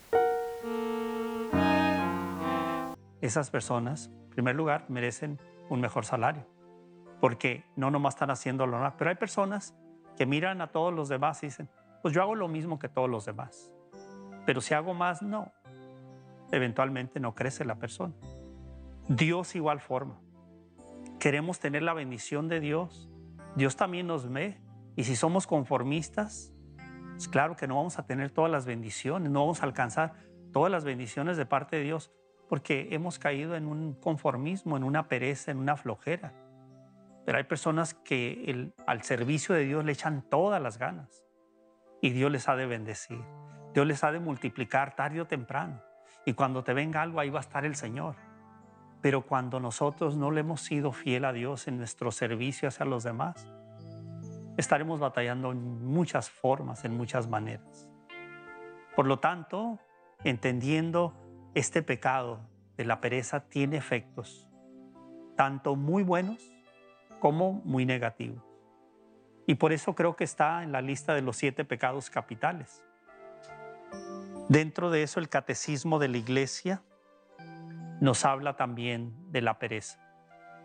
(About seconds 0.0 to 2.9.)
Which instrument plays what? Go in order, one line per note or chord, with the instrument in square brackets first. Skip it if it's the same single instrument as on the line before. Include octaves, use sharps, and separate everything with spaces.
[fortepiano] A#4 F#5
[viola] A#3 A4
[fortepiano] F#2 [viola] D#4 G#5
[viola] F3
E3 C4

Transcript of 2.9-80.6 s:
Esas personas, en primer lugar, merecen un mejor salario, porque no nomás están haciendo lo normal, pero hay personas que miran a todos los demás y dicen, pues yo hago lo mismo que todos los demás, pero si hago más, no. Eventualmente no crece la persona. Dios igual forma queremos tener la bendición de Dios, Dios también nos ve. Y si somos conformistas, es pues claro que no vamos a tener todas las bendiciones, no vamos a alcanzar todas las bendiciones de parte de Dios, porque hemos caído en un conformismo, en una pereza, en una flojera. Pero hay personas que al servicio de Dios le echan todas las ganas. y Dios les ha de bendecir. Dios les ha de multiplicar tarde o temprano. Y cuando te venga algo, ahí va a estar el Señor. Pero cuando nosotros no le hemos sido fiel a Dios en nuestro servicio hacia los demás, estaremos batallando en muchas formas, en muchas maneras. Por lo tanto, entendiendo este pecado de la pereza tiene efectos, tanto muy buenos como muy negativos. Y por eso creo que está en la lista de los siete pecados capitales. Dentro de eso el catecismo de la iglesia nos habla también de la pereza.